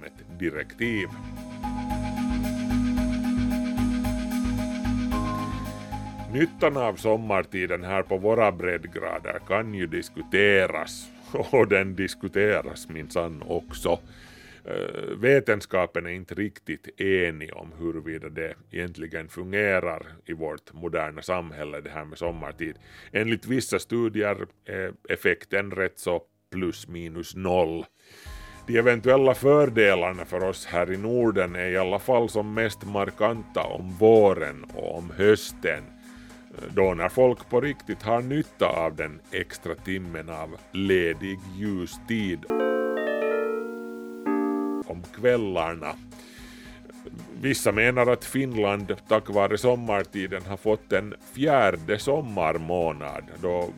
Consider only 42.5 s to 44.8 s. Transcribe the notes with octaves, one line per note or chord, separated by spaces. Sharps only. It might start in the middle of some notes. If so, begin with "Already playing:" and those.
Already playing: A#3 D4 F#4 A4
C5
D#5
D5
A4
A#4
A#3 D4 G4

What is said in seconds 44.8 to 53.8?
om kvällarna. Vissa menar att Finland tack vare sommartiden har fått en fjärde sommarmånad då